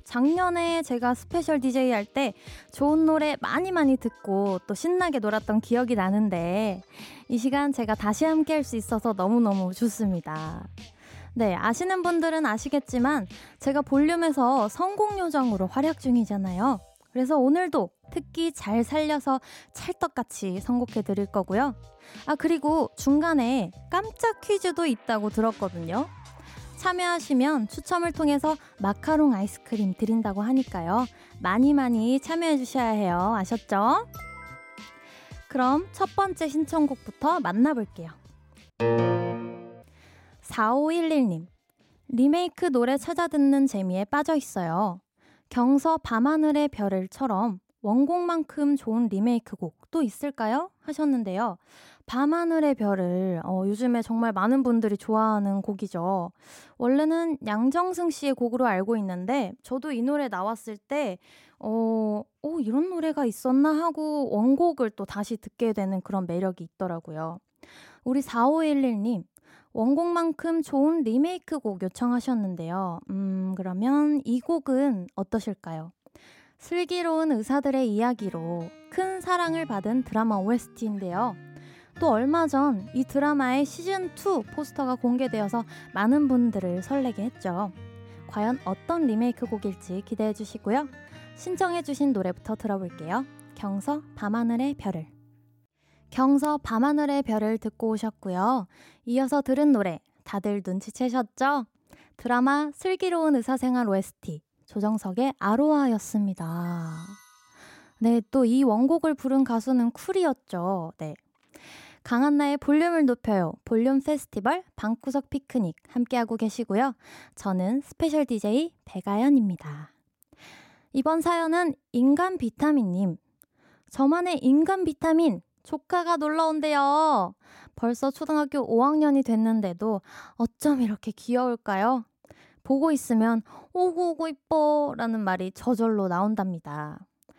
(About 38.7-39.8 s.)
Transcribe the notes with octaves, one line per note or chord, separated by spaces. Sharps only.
A#2
F3